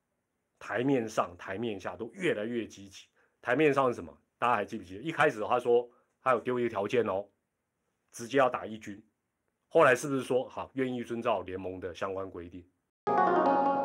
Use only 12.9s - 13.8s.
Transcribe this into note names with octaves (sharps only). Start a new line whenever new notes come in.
C3 F#3 A#3 G#4
F#4
F4
D#4
C#4
C#4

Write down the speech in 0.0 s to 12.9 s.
台面上、台面下都越来越积极。台面上是什么？大家还记不记得？一开始他说他有丢一个条件哦，直接要打一军。后来是不是说好愿意遵照联盟的相关规定？